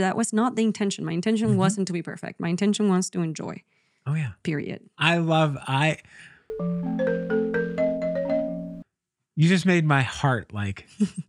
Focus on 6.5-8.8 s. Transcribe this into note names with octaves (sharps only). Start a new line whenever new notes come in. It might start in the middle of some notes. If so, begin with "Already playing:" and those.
Already playing: A4
F3
A3 C4
C5
F3 A#4
A3 C4 A4
F3 A#4
A3 C4 D#5
F3 D#5
C#5
A#3 C#4 D#5
F3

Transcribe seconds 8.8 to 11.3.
you just made my heart like